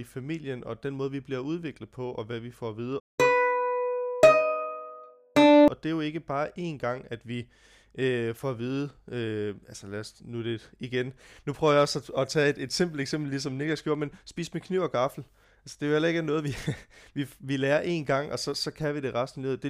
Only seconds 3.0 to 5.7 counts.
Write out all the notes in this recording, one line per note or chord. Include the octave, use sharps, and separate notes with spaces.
B4
D#5
D4